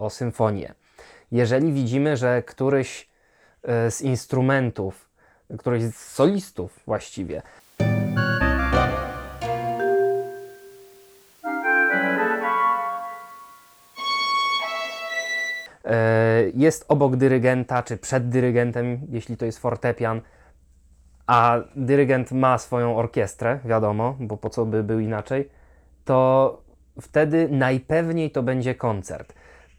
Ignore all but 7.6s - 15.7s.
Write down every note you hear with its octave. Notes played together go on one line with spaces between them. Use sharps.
A2 D#3 G3 B3 D5
A#2 C#5 F6 F#6
C2 C4 E4 C#5 D#5 A5
F5 D6
C3 B4 C5 D5 D#5 F#5 G5 D6
B2 A#3 F4
G4
C#4 D#4 G4 F5
C#4 F4 A4 G5
F#3 G3 C#4 E4 B4 D5
A#3 G#4 A4 B4 A5
F5 B5 C#6
C#6
E5
B6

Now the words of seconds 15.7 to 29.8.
e, jest obok dyrygenta, czy przed dyrygentem, jeśli to jest fortepian, a dyrygent ma swoją orkiestrę, wiadomo, bo po co by był inaczej, to wtedy najpewniej to będzie koncert.